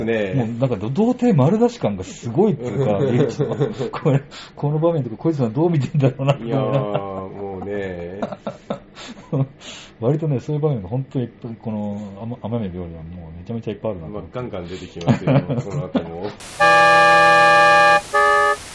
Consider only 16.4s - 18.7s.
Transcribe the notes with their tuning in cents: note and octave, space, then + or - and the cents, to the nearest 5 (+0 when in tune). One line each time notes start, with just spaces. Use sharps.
E3 +0 D5 +0 G#5 -25
G#4 +0 D5 -20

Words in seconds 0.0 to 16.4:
そうですねもうなんか、童貞丸出し感がすごいっていうか、これ、この場面とか小泉さんどう見てんだろうないながらー、もうね、割とね、そういう場面が本当にいっぱい、この甘甘め料理はもうめちゃめちゃいっぱいあるなとまあ。ガンガン出てきますよ、この後も。